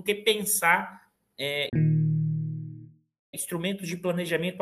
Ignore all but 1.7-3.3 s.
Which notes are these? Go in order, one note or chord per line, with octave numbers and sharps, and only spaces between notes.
A#2 D#3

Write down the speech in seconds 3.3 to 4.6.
instrumentos de planejamento